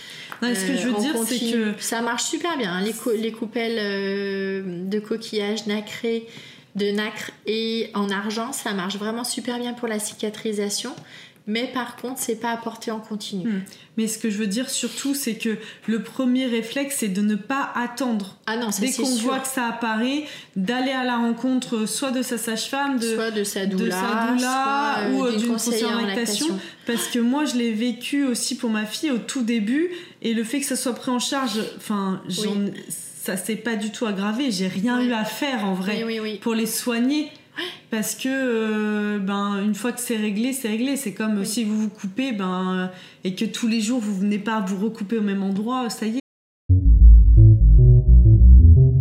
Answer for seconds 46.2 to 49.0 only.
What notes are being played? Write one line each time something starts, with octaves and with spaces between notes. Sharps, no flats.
F#2
A1
A1
A2
G#1
B2
A#1
A2
B1
E2
C3